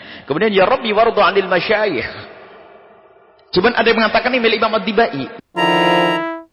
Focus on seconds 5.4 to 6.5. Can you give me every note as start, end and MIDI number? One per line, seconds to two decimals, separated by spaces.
5.57 6.16 50
5.57 6.16 51
5.57 6.16 53
5.57 6.41 64
5.57 6.16 82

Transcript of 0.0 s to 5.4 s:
Kemudian ya Rabbi wardu 'anil masyayikh. Cuman ada yang mengatakan ini milik Imam Ad-Dibai.